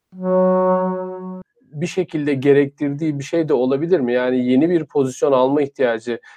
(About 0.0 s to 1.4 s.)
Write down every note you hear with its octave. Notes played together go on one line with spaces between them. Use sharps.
F#3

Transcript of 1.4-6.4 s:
bir şekilde gerektirdiği bir şey de olabilir mi? Yani yeni bir pozisyon alma ihtiyacı.